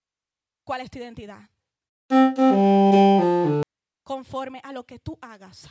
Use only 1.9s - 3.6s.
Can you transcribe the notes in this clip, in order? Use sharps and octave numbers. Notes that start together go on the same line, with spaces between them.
C4
C4
G3
G3
F3
D3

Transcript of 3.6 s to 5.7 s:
conforme a lo que tú hagas.